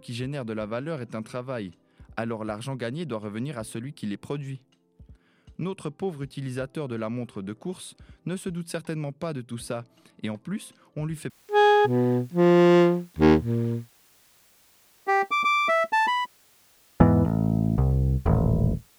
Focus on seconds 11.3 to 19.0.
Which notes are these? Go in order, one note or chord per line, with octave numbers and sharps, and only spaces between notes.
G#4
B2
F3
D#2
A#2
G4
D6
D6
E5
A5
B5
E2 G#2 E3 B3
A1
C2
D#1 A1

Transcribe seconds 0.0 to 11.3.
qui génère de la valeur est un travail, alors l'argent gagné doit revenir à celui qui les produit. Notre pauvre utilisateur de la montre de course ne se doute certainement pas de tout ça, et en plus, on lui fait